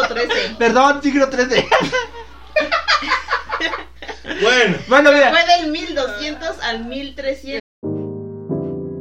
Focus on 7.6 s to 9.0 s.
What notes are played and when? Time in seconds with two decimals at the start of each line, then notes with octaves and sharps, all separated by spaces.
7.83 G#2 D#3 G3 A#3
8.49 F2 D3 G3 B3 E4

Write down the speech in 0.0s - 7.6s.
XIII. Perdón, siglo XIII. Bueno, bueno, mira. Fue del 1200 al 1300.